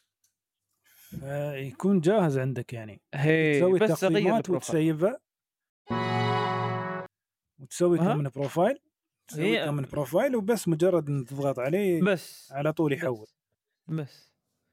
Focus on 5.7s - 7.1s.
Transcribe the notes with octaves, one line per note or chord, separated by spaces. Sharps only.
A#2 E3 F#3 F#4 G#4 F#5 B5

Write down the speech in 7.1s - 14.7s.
وتسوي. كم من profile. تسوي كم من profile وبس مجرد إن تضغط عليه بس. على طول يحول. بس, بس